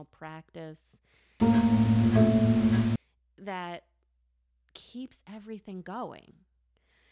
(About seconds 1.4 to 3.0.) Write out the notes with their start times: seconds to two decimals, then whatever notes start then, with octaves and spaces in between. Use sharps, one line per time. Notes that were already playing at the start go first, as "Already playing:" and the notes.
1.41 A2 A#3
1.56 A2
1.70 A2
1.85 A2
2.00 A#2
2.15 A#2 A3
2.30 A#2
2.45 A#2
2.59 A2
2.75 A2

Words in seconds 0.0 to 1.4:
practice